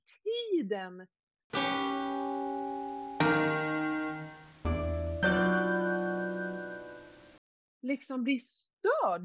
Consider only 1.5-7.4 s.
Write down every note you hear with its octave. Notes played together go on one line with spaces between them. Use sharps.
C#4 G4 B4
D#3 A#3
E2 D4 E4 D5
B2 F#3 C4 D#4 F4 D5 F#6 G6